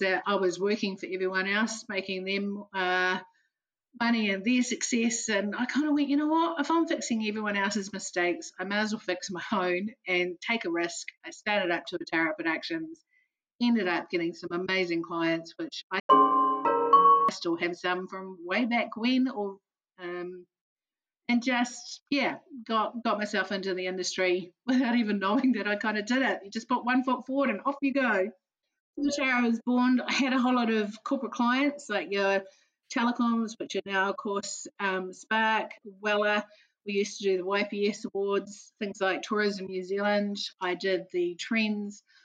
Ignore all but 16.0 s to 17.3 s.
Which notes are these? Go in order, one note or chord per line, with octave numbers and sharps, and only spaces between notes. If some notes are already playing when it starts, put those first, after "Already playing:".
C#4 G#4 C#5 C6
F4 A#4 C#5 A#5
C#6